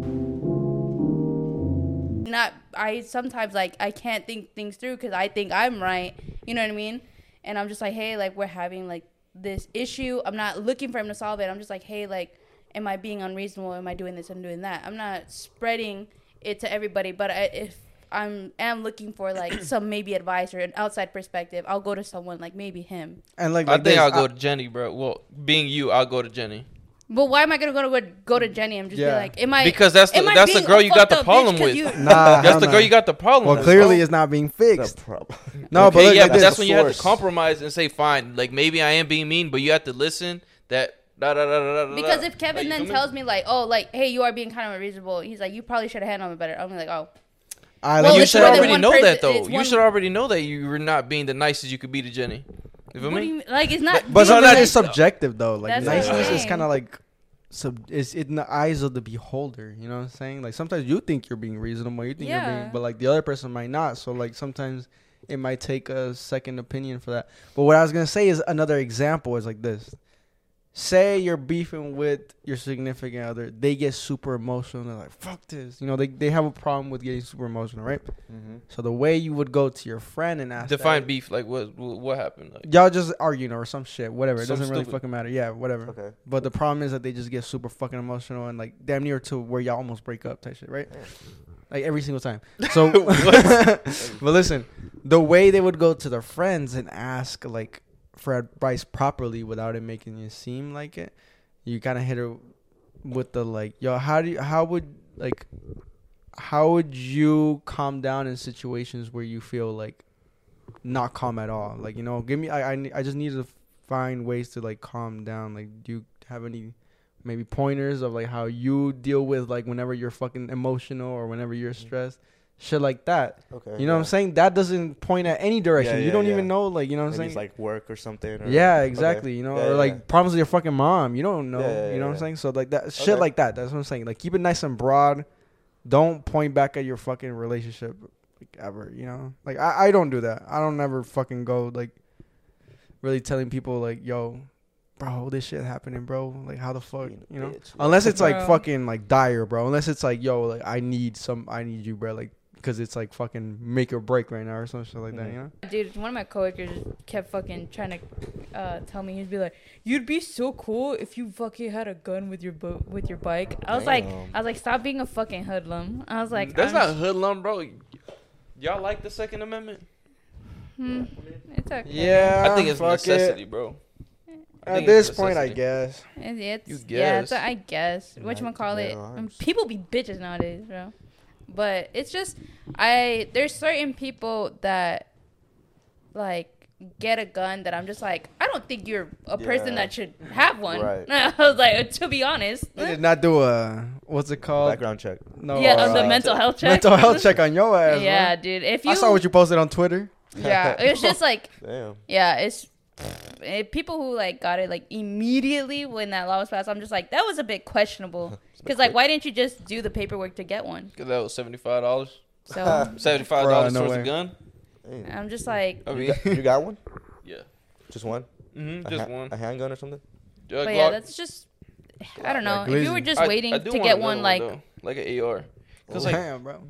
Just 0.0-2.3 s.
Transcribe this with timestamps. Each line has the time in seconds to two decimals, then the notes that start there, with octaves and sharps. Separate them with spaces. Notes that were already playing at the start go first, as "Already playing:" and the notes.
Already playing: E2 C3 E3
0.42 C#3 E3 G#3 C#4 F4
0.99 D#3 G3 A#3 C#4
1.54 F2 C#3 E3
2.10 A2